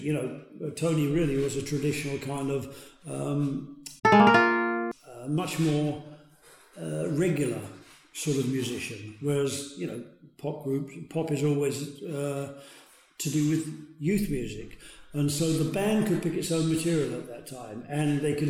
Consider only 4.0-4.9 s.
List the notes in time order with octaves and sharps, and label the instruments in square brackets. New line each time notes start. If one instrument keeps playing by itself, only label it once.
[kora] A4
G#3
A#3
A#4
F4